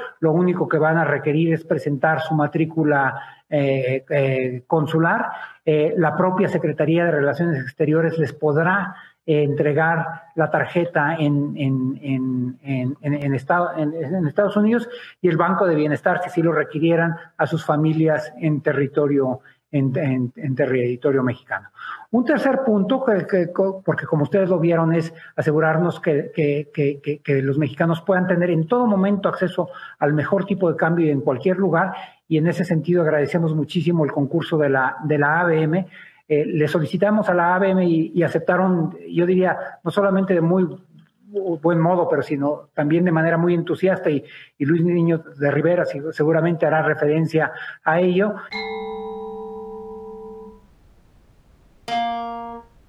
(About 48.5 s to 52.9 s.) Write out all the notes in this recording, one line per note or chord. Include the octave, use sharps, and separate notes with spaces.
G3 G#3 A4 A#5 B5
A#3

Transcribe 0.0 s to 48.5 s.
Lo único que van a requerir es presentar su matrícula eh, eh, consular. Eh, la propia Secretaría de Relaciones Exteriores les podrá entregar la tarjeta en, en, en, en, en, en Estado- en- en Estados Unidos y el Banco de Bienestar, si así lo requirieran, a sus familias en territorio, en, en- en territorio mexicano. Un tercer punto, que, porque como ustedes lo vieron, es asegurarnos que, que- que- los mexicanos puedan tener en todo momento acceso al mejor tipo de cambio en cualquier lugar. Y en ese sentido agradecemos muchísimo el concurso de la, de la ABM. Eh, le solicitamos a la ABM y, y aceptaron, yo diría, no solamente de muy buen modo, pero sino también de manera muy entusiasta y, Luis Niño de Rivera seguramente hará referencia a ello,